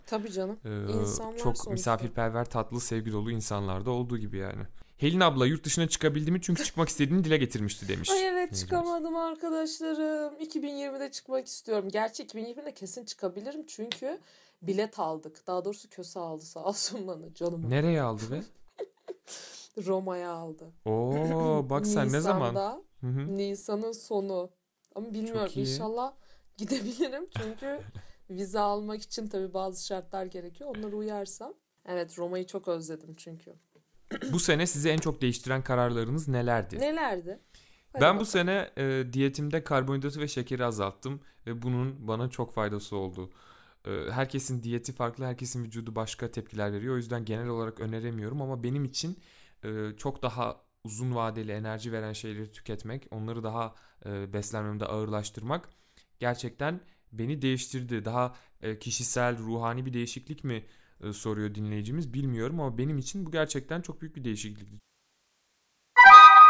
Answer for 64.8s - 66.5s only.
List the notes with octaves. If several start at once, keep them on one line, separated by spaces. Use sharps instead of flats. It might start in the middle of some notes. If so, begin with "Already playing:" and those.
B5
G5
D#6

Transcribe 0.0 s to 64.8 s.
Tabii canım. Ee, İnsanlar çok sonuçta. misafirperver, tatlı, sevgi dolu insanlar da olduğu gibi yani. Helin abla yurt dışına çıkabildi mi çünkü çıkmak istediğini dile getirmişti demiş. Ay evet çıkamadım arkadaşlarım. 2020'de çıkmak istiyorum. Gerçi 2020'de kesin çıkabilirim çünkü bilet aldık. Daha doğrusu köse aldı sağ olsun bana canım. Nereye aldı be? Roma'ya aldı. Oo bak sen ne zaman? Hı hı. Nisan'ın sonu. Ama bilmiyorum inşallah gidebilirim çünkü vize almak için tabii bazı şartlar gerekiyor. Onlara uyarsam. Evet Roma'yı çok özledim çünkü. Bu sene sizi en çok değiştiren kararlarınız nelerdi? Nelerdi? Hadi Ben bu bakalım. sene e, diyetimde karbonhidratı ve şekeri azalttım ve bunun bana çok faydası oldu. E, herkesin diyeti farklı, herkesin vücudu başka tepkiler veriyor. O yüzden genel olarak öneremiyorum ama benim için e, çok daha uzun vadeli enerji veren şeyleri tüketmek, onları daha e, beslenmemde ağırlaştırmak gerçekten beni değiştirdi. Daha e, kişisel, ruhani bir değişiklik mi e, soruyor dinleyicimiz bilmiyorum ama benim için bu gerçekten çok büyük bir değişiklikti.